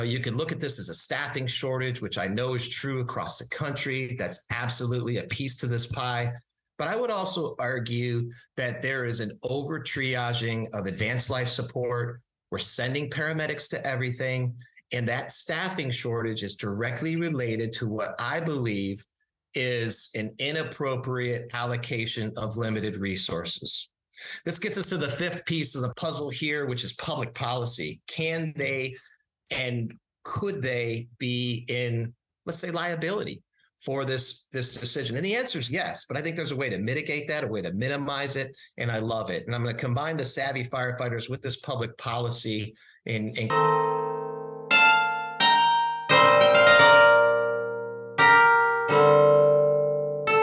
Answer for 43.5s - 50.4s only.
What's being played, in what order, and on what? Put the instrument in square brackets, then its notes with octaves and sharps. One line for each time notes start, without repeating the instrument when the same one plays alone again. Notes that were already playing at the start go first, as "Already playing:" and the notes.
Already playing: [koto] D#3 A3 C4 D#5
F5 A5
G5 A#5
A#2 G3 C4 C5 D#5
G5
F5
D#5
A#4 D5
G4 A#4
D3 G3 C4
A4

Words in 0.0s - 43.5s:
you could look at this as a staffing shortage, which I know is true across the country. That's absolutely a piece to this pie. But I would also argue that there is an over triaging of advanced life support. We're sending paramedics to everything. And that staffing shortage is directly related to what I believe is an inappropriate allocation of limited resources. This gets us to the fifth piece of the puzzle here, which is public policy. Can they and could they be in, let's say, liability for this this decision? And the answer is yes, but I think there's a way to mitigate that, a way to minimize it, and I love it. And I'm going to combine the savvy firefighters with this public policy and, and